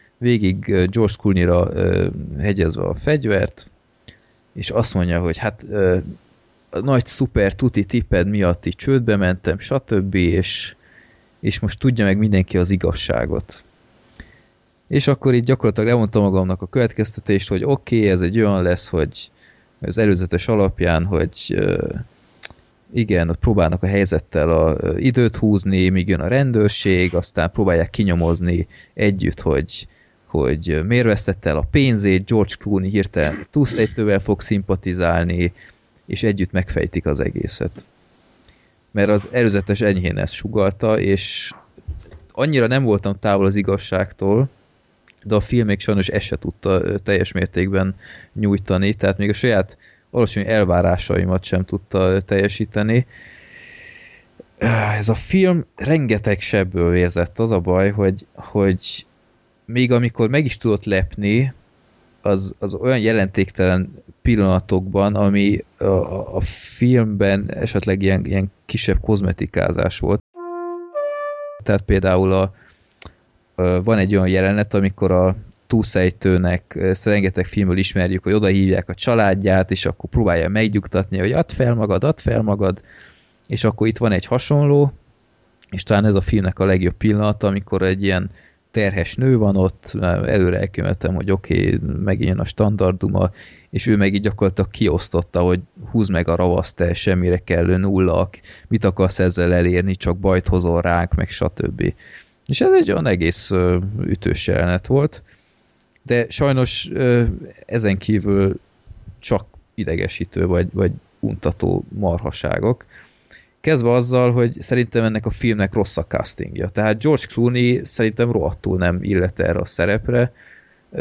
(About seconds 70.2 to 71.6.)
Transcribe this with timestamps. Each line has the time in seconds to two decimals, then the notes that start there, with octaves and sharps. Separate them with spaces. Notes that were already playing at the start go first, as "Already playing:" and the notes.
70.36 F4
70.94 D5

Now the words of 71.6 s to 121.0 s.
tehát például a, a, van egy olyan jelenet, amikor a túlszejtőnek, ezt rengeteg filmből ismerjük, hogy oda hívják a családját, és akkor próbálja megnyugtatni, hogy add fel magad, add fel magad, és akkor itt van egy hasonló, és talán ez a filmnek a legjobb pillanata, amikor egy ilyen terhes nő van ott, előre elkövetem, hogy oké, okay, megint a standarduma, és ő meg így gyakorlatilag kiosztotta, hogy húz meg a ravaszt, te semmire kellő nulla, mit akarsz ezzel elérni, csak bajt hozol ránk, meg stb. És ez egy olyan egész ütős jelenet volt de sajnos ezen kívül csak idegesítő vagy, vagy untató marhaságok. Kezdve azzal, hogy szerintem ennek a filmnek rossz a castingja. Tehát George Clooney szerintem rohadtul nem illet erre a szerepre.